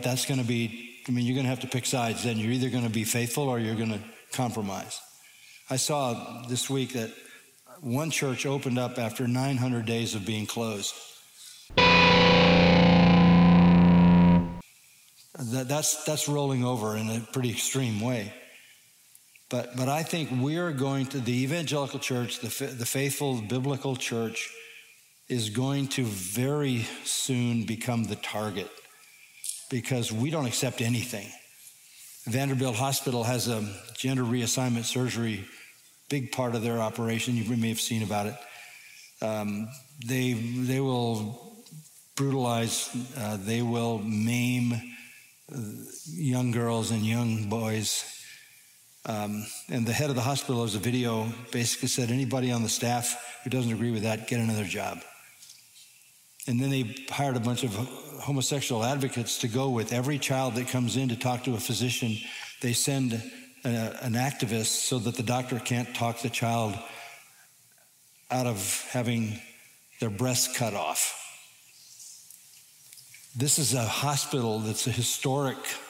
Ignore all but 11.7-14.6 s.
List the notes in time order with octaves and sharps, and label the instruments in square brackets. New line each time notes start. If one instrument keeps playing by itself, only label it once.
[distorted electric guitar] F2 B4